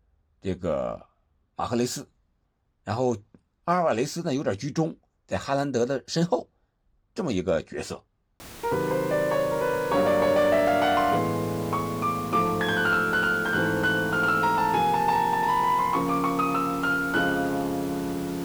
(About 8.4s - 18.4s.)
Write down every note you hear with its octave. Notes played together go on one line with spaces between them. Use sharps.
A#4
C3 D#3 F#3 B4
C5
D5
C#5
A#4
B4
G2 D3 F#3 A#3 C#5
D5
C#5
D5
E5
F5
F#5
C6
A2 E3 G#3 B3
C#6
D6
G#2 F3 A3 D6
G#6
G6
F#6
F6
E6
F#6
F6
G6
G#2 E3 A3 C4 F#6
F#6
F6
F6
E6
A#5
A5
C3 F3 A#3 G#5
A5
A5
A#5
A5
A#5
B5
B5
C6
C#3 F3 A#3 C#6
D6
C#6
D#6
E6
F6
F2 C#3 F3 G#3 C4 F#6